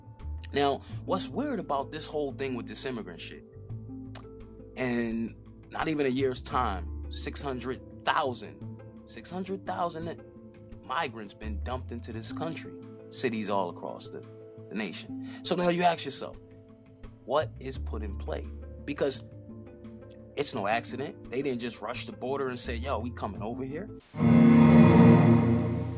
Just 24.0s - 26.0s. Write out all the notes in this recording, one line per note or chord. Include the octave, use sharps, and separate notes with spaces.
F2 A#2 D#3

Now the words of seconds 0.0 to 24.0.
Now, what's weird about this whole thing with this immigrant shit? And not even a year's time, 600,000, 600,000 migrants been dumped into this country, cities all across the, the nation. So now you ask yourself, what is put in play? Because it's no accident. They didn't just rush the border and say, yo, we coming over here.